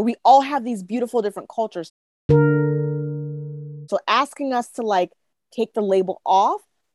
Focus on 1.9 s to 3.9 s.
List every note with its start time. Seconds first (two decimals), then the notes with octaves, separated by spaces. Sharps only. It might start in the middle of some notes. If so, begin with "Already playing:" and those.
2.29 D3 A#4